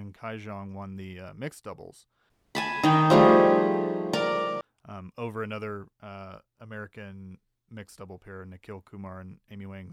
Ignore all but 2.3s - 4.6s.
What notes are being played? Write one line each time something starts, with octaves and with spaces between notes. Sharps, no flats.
G#5 A5 B5
D#3 D#4 G5
F3 G3 A3 G#4
A#4 D5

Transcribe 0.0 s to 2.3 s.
and Kai Zhang won the uh, mixed doubles